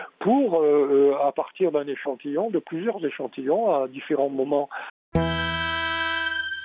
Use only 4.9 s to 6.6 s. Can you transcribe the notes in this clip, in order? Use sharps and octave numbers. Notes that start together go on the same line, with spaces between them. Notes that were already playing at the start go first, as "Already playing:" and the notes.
E2 E3 E4 G6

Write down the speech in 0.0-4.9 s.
pour, euh, à partir d'un échantillon, de plusieurs échantillons à différents moments